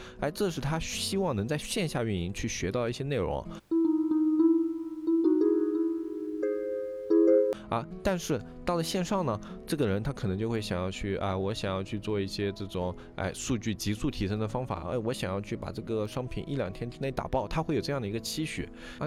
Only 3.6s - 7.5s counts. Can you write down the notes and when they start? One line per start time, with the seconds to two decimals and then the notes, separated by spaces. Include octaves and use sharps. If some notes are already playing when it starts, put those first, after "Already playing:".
3.71 E4
3.85 D#4
4.11 D#4
4.39 E4
5.07 E4
5.24 D#4 F#4
5.41 E4 G#4
5.75 E4
6.42 G#4 C5
7.10 E4 G#4
7.27 G#4 C5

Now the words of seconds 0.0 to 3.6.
哎，这是他希望能在线下运营去学到一些内容